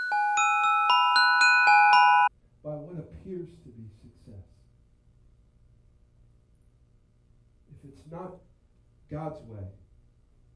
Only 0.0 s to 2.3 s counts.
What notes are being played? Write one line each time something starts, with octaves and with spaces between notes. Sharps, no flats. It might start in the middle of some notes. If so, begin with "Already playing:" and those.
Already playing: F#6
G#5
E6 D#7
E6
B5
F#6
F#6 D#7
G#5
B5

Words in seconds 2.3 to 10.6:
by what appears to be success. If it's not God's way,